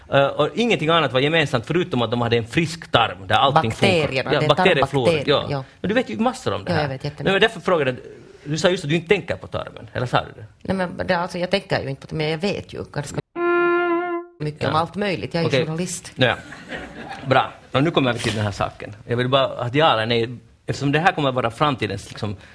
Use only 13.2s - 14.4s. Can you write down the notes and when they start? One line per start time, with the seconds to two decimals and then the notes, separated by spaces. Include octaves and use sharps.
13.38 F4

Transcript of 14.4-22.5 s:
mycket om Ja. allt möjligt. Jag är ju Okej. journalist. Ja. Bra, och nu kommer vi till den här saken. Jag vill bara att ja eller nej, eftersom det här kommer att vara framtidens liksom,